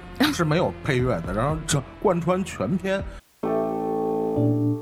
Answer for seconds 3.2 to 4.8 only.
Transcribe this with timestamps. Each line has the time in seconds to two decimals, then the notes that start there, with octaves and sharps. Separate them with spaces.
3.43 A1 A3 G4 A4
4.36 A#2 D4